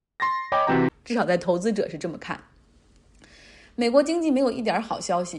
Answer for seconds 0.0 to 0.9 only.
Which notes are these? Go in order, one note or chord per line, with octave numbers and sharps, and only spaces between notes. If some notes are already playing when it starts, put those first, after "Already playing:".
C6 A6 A#6
C#5 D#5 G5 G#5 B5 D6
C3 E3 C4 F#4 G5 A#5